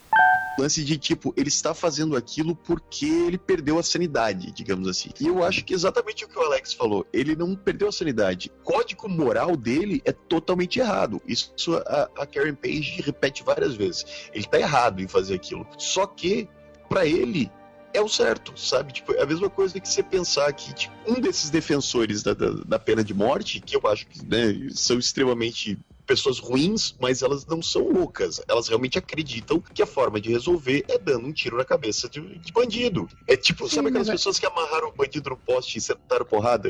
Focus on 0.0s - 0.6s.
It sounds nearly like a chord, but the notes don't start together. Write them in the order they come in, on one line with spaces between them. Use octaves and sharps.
A5 G6 F#5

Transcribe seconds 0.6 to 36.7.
lance de tipo, ele está fazendo aquilo porque ele perdeu a sanidade, digamos assim. E eu acho que exatamente o que o Alex falou, ele não perdeu a sanidade. O código moral dele é totalmente errado. Isso a, a Karen Page repete várias vezes. Ele tá errado em fazer aquilo. Só que, para ele, é o certo, sabe? Tipo, é a mesma coisa que você pensar que tipo, um desses defensores da, da, da, pena de morte, que eu acho que né, são extremamente pessoas ruins, mas elas não são loucas. Elas realmente acreditam que a forma de resolver é dando um tiro na cabeça de, de bandido. É tipo, Sim, sabe aquelas pessoas que amarraram o bandido no poste e sentaram porrada